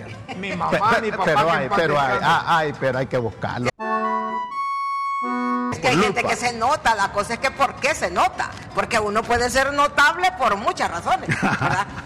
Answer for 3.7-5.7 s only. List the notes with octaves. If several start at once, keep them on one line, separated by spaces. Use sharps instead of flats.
A3 F#4 A5
B5
B5
C#6
B3 F#4